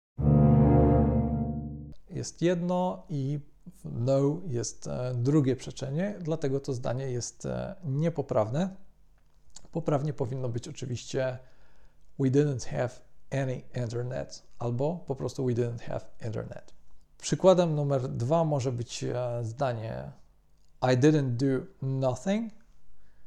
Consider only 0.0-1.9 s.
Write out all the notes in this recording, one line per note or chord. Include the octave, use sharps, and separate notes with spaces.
D2 B2 A#3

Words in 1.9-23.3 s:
jest jedno i no jest drugie przeczenie, dlatego to zdanie jest niepoprawne. Poprawnie powinno być oczywiście we didn't have any internet albo po prostu we didn't have internet. Przykładem numer dwa może być e, zdanie I didn't do nothing.